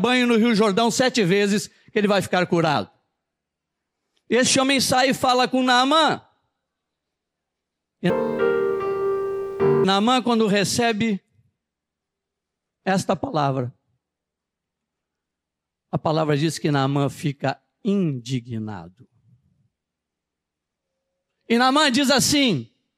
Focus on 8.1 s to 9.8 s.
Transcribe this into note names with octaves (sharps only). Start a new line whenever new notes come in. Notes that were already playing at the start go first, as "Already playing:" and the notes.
Already playing: D#3 G3 A#3 A4 C5
G4 A#4
G4
D3 G3 A#3 G4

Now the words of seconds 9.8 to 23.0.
Naamã, quando recebe esta palavra, a palavra diz que Naamã fica indignado. E Naamã diz assim: